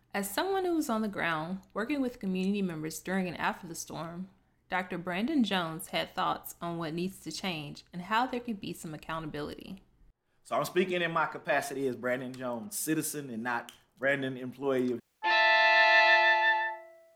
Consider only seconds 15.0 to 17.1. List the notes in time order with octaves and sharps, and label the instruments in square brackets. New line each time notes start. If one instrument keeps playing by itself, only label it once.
[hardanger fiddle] F4 E5 [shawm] A5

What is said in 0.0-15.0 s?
As someone who was on the ground working with community members during and after the storm, Dr. Brandon Jones had thoughts on what needs to change and how there can be some accountability. So I'm speaking in my capacity as Brandon Jones, citizen, and not Brandon, employee of